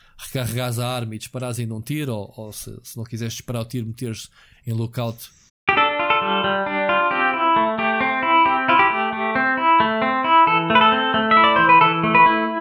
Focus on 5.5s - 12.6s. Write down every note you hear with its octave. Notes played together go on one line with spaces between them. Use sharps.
G4
D4 A4
F4
A4
G3
G3
D4
F4
C4 G4
E4
A3
A3 G4
C4
E4
C4 G4
E4 F4
G4
A3
A3
C4
E4
A3
C4
E4
E3 A4
A3
B4
A4
C4
A3
E5
E4
D5
E3 C5
B4
E3 A4
A3
B4
E4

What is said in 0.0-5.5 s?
recarregares a arma e disparares ainda um tiro, ou, ou se, se, não quiseres disparar o tiro, meteres em lockout